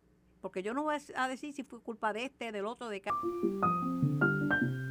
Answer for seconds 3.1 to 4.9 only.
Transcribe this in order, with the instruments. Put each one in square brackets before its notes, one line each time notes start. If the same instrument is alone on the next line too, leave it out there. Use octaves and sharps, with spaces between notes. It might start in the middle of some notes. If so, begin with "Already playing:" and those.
Already playing: [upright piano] D6
F4
G3
F3 D#6
C4
D3
G3 F6
D4
G6
C3